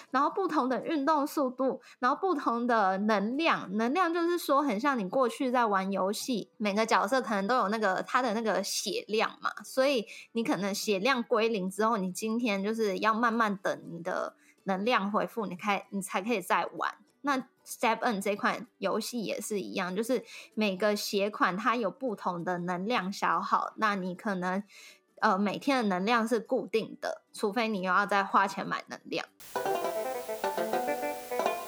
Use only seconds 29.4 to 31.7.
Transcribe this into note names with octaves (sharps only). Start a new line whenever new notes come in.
C3 B4
D3 G4
E3
F4
E3
F3 E4
A3
C4
B3
A3
G3 D4
F3 A3
F3 B3
D4
D4
B3
G3 E4
A3 F4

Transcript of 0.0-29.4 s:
然后不同的运动速度，然后不同的能量。能量就是说，很像你过去在玩游戏，每个角色可能都有那个它的那个血量嘛，所以你可能血量归零之后，你今天就是要慢慢等你的能量恢复，你开你才可以再玩。那 Step N 这款游戏也是一样，就是 每个鞋款它有不同的能量消耗，那你可能呃每天的能量是固定的，除非你又要再花钱买能量。